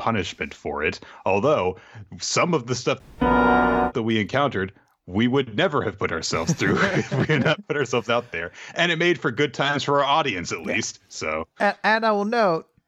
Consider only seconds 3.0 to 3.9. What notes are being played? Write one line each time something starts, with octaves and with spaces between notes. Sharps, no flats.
A#1 F#2 A#2 D3 B3 A#4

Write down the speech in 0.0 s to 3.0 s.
punishment for it. Although some of the stuff